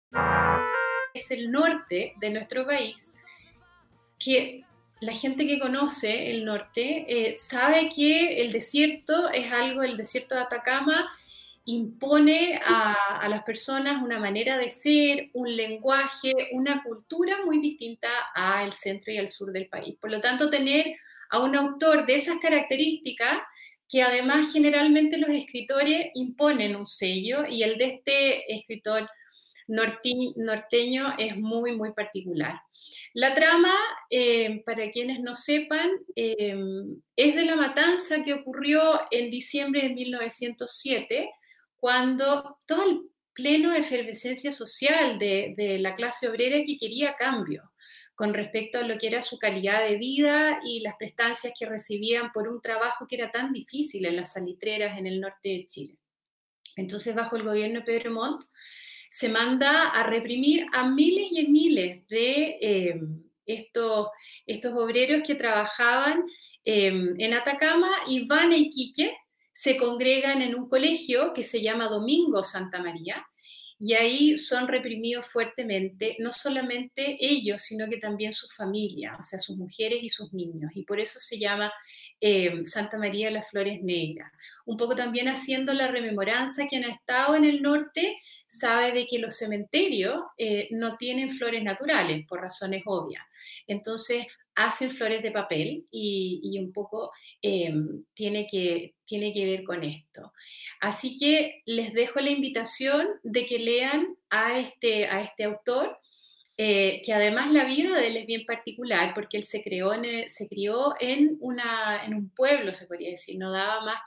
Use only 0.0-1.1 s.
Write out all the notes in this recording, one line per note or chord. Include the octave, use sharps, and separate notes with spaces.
E2 C#3 E3 G3 A#4 C5
A4 B4
A#4 C5